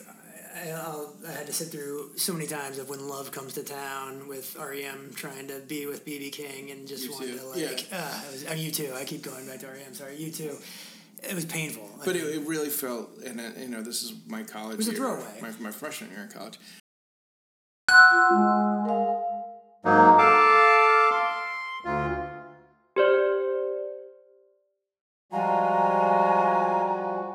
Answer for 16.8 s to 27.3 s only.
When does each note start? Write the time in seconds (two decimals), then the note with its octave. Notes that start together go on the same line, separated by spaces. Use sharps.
17.89 F#5 C6 E6 F#6
18.12 F4
18.33 G#3
18.85 A#4 F5
19.85 G#2 F#3 A#3 D#4
20.18 A4 F5 A5 D6
21.11 C6
21.85 D2 F4
22.96 G4 C5 D5
25.32 F3 G3 G#3 F4 F#4 G#5 A#5